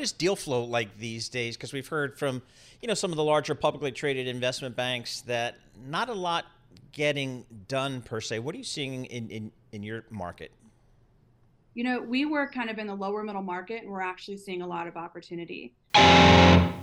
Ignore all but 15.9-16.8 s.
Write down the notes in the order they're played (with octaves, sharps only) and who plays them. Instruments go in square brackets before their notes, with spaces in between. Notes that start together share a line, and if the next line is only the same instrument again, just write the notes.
[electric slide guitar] F2 C4 G4 D5 E5 G#5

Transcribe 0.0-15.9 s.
is deal flow like these days? Because we've heard from, you know, some of the larger publicly traded investment banks that not a lot getting done per se. What are you seeing in, in, in your market? You know, we work kind of in the lower middle market, and we're actually seeing a lot of opportunity.